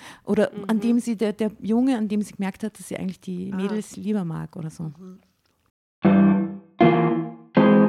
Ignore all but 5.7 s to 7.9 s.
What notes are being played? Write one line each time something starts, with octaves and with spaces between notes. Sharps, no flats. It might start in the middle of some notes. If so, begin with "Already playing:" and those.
G2 E3 G3
E3 A#3 F4
E3 G#3 C4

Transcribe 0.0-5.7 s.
Oder an dem sie, der, der Junge, an dem sie gemerkt hat, dass sie eigentlich die Mädels lieber mag oder so.